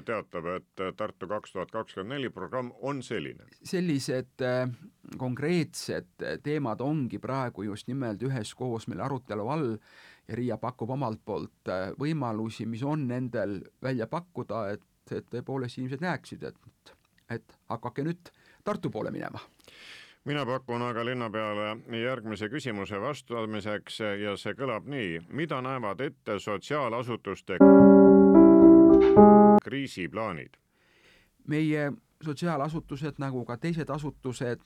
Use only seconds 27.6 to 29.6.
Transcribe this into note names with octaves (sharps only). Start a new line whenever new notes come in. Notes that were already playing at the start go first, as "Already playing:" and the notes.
Already playing: G3 C#4
G3
G3
E4
E4
G4
G#3